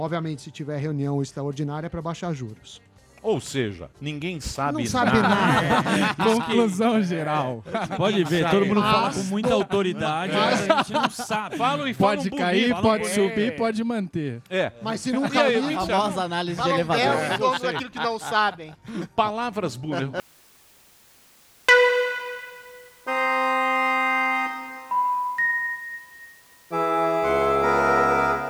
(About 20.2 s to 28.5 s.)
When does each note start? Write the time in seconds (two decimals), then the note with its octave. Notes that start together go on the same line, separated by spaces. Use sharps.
21.68 B4
23.07 C4 C5 A#5 C6 D#6 G6
24.91 B5
25.38 A#6
26.72 E3 G#4 E5 D6
27.24 C#2 F#5 C6
27.62 B3 A#4